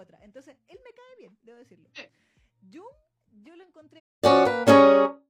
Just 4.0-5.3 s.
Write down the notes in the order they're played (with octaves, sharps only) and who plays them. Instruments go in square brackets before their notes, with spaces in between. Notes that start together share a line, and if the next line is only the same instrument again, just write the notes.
[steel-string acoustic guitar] F3 C#4 F#4 D5
A#3 B4
G3 C#4 D4 G#4 C#5 A#5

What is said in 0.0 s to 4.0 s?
otra. Entonces, él me cae bien, debo decirlo. Sí. Jung, yo lo encontré